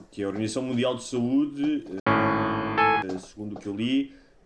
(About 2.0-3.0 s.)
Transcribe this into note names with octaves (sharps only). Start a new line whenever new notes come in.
G#1 A2 C#4
A4 G#5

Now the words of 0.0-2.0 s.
que a Organização Mundial de Saúde,